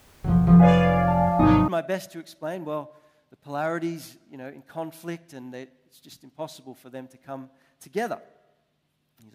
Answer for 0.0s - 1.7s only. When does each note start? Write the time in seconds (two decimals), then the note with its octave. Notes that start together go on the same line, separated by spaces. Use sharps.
0.24 F#1 B1 F3 F#3
0.47 F1 F3
0.60 B4 C#5 D5 F5 G#5
0.81 C7 D7
1.07 A5
1.39 G#1 C3 F#3 B3 D#4 D#5 C#6